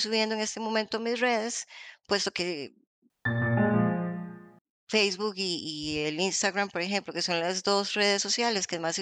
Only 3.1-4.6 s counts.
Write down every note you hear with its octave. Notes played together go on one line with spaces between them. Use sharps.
A#2 A6
A#2
G#3
F3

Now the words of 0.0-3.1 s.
subiendo en este momento en mis redes, puesto que